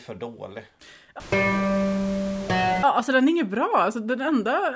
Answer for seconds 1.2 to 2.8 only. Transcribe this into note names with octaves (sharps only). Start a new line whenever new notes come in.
G3
F#3